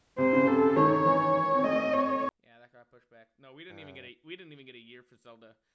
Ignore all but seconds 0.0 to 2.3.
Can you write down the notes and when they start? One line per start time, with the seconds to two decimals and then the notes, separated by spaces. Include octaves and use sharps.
0.18 C3 C5
0.33 C#3
0.47 C3 A4
0.76 D#3 C#5
1.06 E3
1.54 C4
1.64 A3 D#5
1.93 C4 C#5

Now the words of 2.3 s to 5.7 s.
that got pushed back. No, we didn't even Uh. get a we didn't even get a year for Zelda.